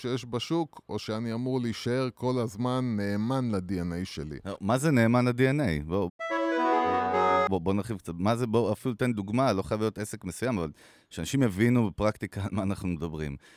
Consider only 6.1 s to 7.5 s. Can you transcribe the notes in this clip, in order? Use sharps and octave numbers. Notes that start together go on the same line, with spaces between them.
E5
E4 C#5
B4
B3
F#4
G#4
F#2
F#4
F#3 G#4